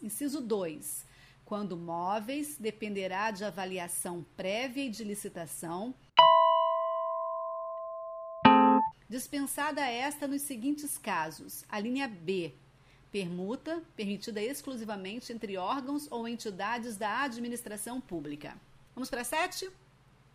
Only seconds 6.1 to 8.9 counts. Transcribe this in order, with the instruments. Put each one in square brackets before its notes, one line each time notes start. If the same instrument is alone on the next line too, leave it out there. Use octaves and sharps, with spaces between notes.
[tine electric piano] E5 C6 [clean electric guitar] B5
[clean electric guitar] A3 C4 G#4 [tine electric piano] A5